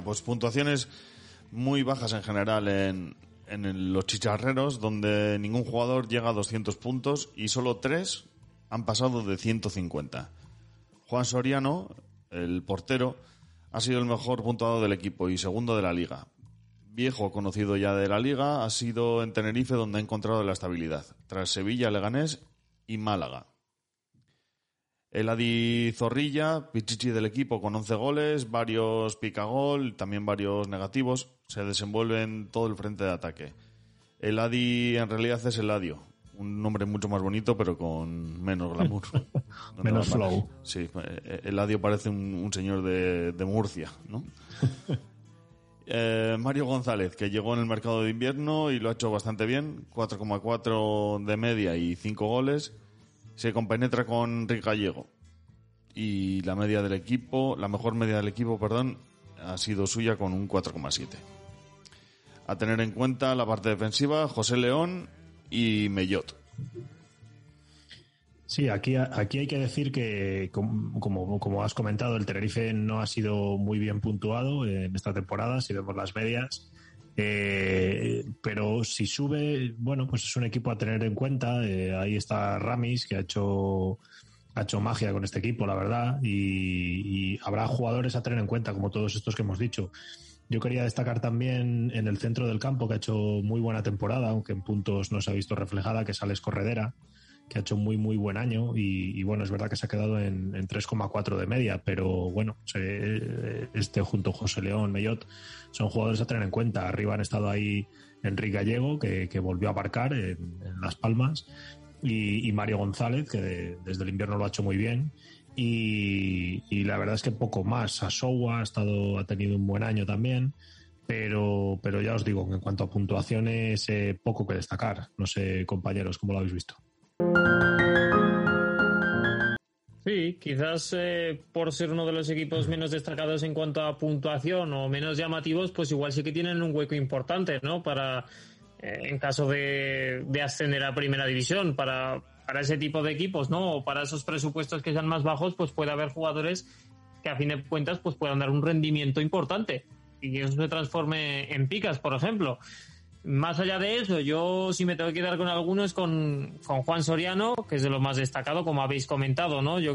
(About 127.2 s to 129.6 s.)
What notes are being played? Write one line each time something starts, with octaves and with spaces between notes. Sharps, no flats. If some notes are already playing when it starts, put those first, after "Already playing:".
Already playing: F3 G#3
F6
A#2 G6
G6
F3 A#6
G#6
G#3 D#6
F3 F6
G#3 F6
G6
A#2
G#6
G6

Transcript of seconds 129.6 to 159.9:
Sí, quizás eh, por ser uno de los equipos menos destacados en cuanto a puntuación o menos llamativos, pues igual sí que tienen un hueco importante, ¿no? Para, eh, en caso de, de ascender a primera división, para, para ese tipo de equipos, ¿no? O para esos presupuestos que sean más bajos, pues puede haber jugadores que a fin de cuentas pues puedan dar un rendimiento importante y eso se transforme en picas, por ejemplo. Más allá de eso, yo sí me tengo que quedar con algunos con, con Juan Soriano, que es de lo más destacado, como habéis comentado, ¿no? Yo